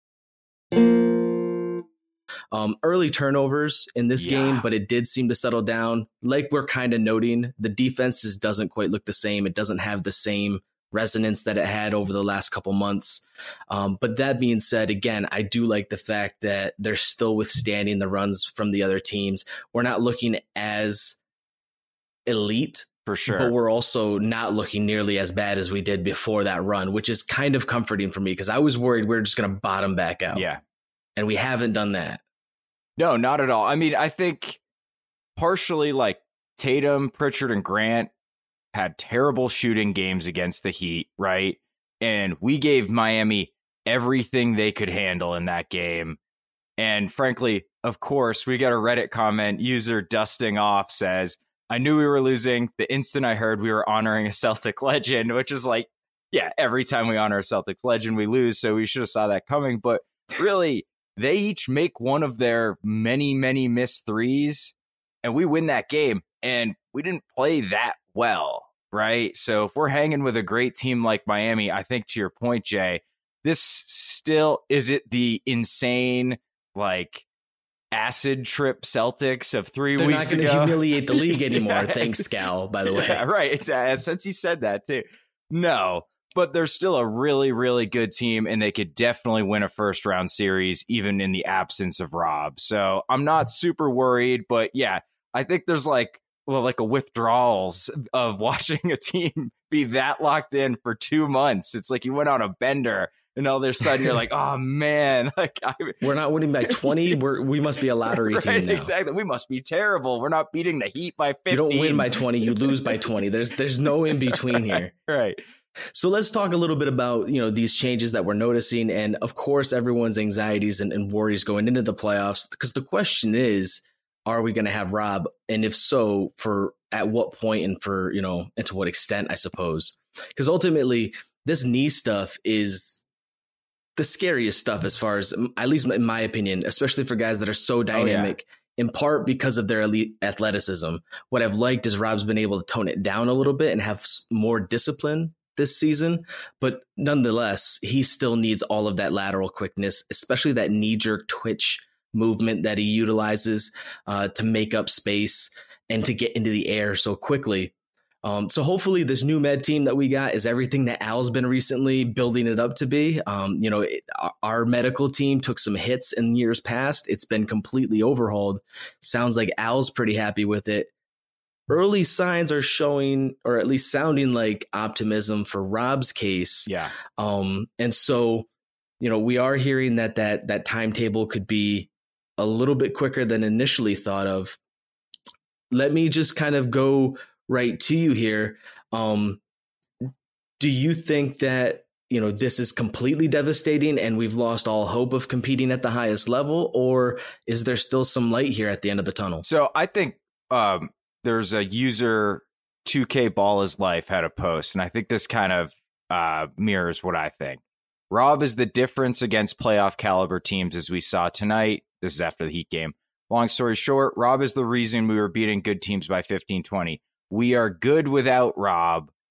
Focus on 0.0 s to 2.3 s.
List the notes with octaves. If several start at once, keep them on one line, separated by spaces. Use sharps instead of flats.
F3 A#3